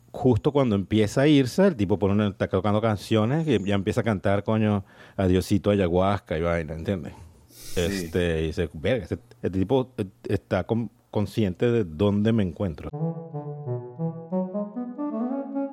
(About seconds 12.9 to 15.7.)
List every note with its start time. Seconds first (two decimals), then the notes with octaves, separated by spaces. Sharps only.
12.93 D3
13.00 E3
13.33 D3
13.66 B2
13.99 E3
14.32 F#3
14.54 G#3
14.76 B3
14.98 D4
15.11 A3
15.21 B3
15.31 C#4
15.54 C#4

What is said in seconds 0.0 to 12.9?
justo cuando empieza a irse, el tipo pone una- está tocando canciones y ya empieza a cantar, coño, adiosito ayahuasca y vaina, ¿entiendes? Este, y dice, verga, este, este tipo eh, está con- consciente de dónde me encuentro,